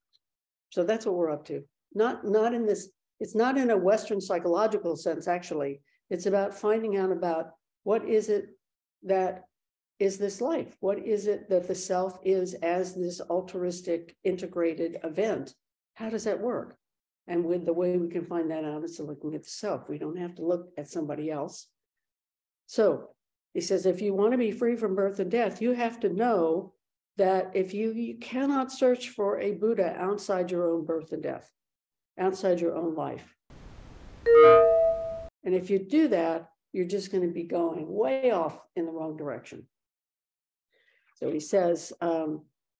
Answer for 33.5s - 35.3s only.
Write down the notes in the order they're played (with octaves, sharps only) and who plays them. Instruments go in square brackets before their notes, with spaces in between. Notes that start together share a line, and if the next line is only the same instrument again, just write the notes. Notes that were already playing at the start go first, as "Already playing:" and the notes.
[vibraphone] A#4
D#6
E5